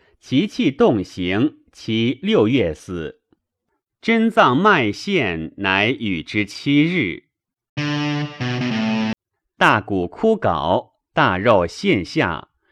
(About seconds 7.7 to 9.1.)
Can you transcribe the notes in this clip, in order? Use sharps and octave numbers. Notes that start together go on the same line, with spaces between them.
D3
B2
B2
A2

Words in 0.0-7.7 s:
其气动行，其六月死。真脏脉陷，乃与之七日。